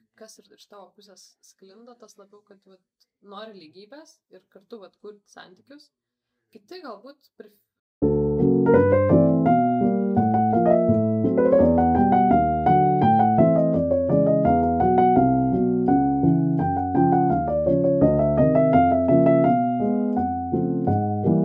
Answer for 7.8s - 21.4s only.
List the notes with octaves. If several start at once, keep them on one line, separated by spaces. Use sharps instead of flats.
D2 A4
C#3 F#3 A#3
A#4
G2 B4
C5
E3 A3 C4 D5
B2 F5
G3 A#3
A2 F#5
F#5
F3 A#3 F5
D#5
E5
A2
F#3 A3 C4
B4
C5
C#5
E2 D5
F#5
B2 G3 G5
F#5
D#2 F5
D3 F#3 F#5
A2 G5
F#5
E3 A3 C4 E5
D#5
F2 D5
C#5
C#3 E3 G#3 D5
D#5
E2 F5
F5
B2 F#3 F#5
F#5
C2 F5
B2 F#3
C#2 F#5
C#3 E3
F#2 G5
F#5
C#3 F3 G5
F#5
D#2 F5
D5
C#3 F3 C#5
C#5
D2 D#5
E5
C3 D#3 D#5
E5
F2 F5
E5
C#3 F3 A#3 E5
E5
B2 F5
G#3 B3
F2 F#5
C#3 F3 A3 C4
G#2 F#5
E3 G3 A#3